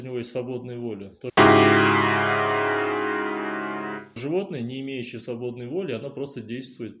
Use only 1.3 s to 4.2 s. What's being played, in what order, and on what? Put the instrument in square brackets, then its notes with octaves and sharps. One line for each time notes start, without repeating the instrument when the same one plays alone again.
[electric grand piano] G#2 C#3 E4 F#4 G4